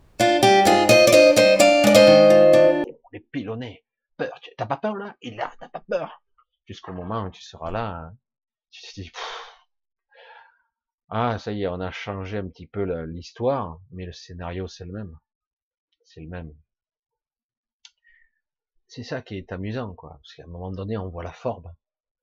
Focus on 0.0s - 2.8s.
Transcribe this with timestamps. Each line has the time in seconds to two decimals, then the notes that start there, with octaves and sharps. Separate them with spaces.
0.20 D4 F4
0.43 G3 G4
0.65 G#2 F4 G#4
0.89 F4 C5 D#5
1.07 D5
1.12 D4 C5 D#5
1.36 G3 C5 D#5
1.59 D4 D5 F5
1.84 G#3 D5
1.95 C5 D#5
2.07 D#3
2.30 F4
2.53 D4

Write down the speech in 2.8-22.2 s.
les pilonner. Peur, t'as pas peur là? Et là, t'as pas peur Jusqu'au moment où tu seras là, hein. tu te dis ah ça y est, on a changé un petit peu l'histoire, mais le scénario c'est le même, c'est le même. C'est ça qui est amusant, quoi, parce qu'à un moment donné, on voit la forme